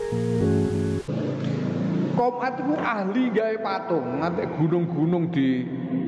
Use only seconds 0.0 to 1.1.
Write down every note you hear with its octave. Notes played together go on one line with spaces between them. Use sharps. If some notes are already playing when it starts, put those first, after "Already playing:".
Already playing: G#4 A#4
A#2 F3 A#3
G2 E3 A3 C#4 F#4 G#4
G2 E3 A3 C#4